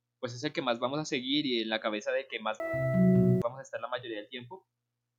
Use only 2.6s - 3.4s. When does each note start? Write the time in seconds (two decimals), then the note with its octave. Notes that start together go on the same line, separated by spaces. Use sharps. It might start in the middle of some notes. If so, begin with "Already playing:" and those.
Already playing: E5
2.73 C3
2.94 F#3
3.15 B2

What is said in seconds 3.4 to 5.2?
vamos a estar la mayoría del tiempo.